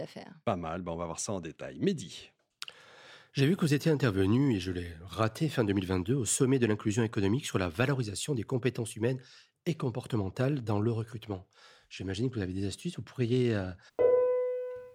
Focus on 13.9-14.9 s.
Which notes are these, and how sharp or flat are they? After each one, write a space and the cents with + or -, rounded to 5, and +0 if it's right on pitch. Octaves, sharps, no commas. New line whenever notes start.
B4 +20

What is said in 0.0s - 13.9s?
d'affaires. Pas mal, ben on va voir ça en détail. Mehdi J'ai vu que vous étiez intervenu, et je l'ai raté fin 2022, au sommet de l'inclusion économique sur la valorisation des compétences humaines et comportementales dans le recrutement. J'imagine que vous avez des astuces, vous pourriez euh,